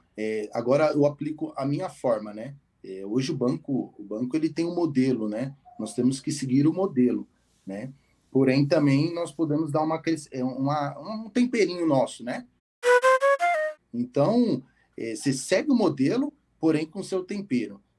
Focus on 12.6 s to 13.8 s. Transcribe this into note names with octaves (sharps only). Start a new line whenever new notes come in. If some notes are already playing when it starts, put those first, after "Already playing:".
B4
C5
C#5
F5
D#5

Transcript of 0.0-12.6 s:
É, agora eu aplico a minha forma, né? É, hoje o banco, o banco ele tem um modelo, né? Nós temos que seguir o modelo, né? Porém, também nós podemos dar uma, é, uma um temperinho nosso, né?